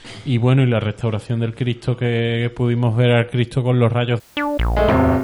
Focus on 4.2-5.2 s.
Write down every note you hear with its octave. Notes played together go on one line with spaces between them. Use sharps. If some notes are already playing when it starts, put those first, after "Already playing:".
D4
A#1
G#3 A3
D1 E2 C3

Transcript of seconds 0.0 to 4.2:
y bueno, y la restauración del Cristo que pudimos ver al Cristo con los rayos